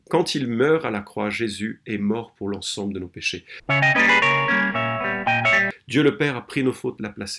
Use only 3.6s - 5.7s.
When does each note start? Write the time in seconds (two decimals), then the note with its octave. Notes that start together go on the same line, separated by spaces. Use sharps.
3.69 C#3 C#5 E5
3.82 D#5 G5
3.95 G3 A#3 C#4 B4 D#5
4.09 G#4 B4
4.22 C#3 A#4 C#5
4.48 G3 A#3 C#4
4.74 A#2 C#5 E5
5.01 G3 B3
5.26 A#2 D#5 G5
5.45 C#5 E5
5.53 G3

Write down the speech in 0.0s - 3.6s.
Quand il meurt à la croix, Jésus est mort pour l'ensemble de nos péchés.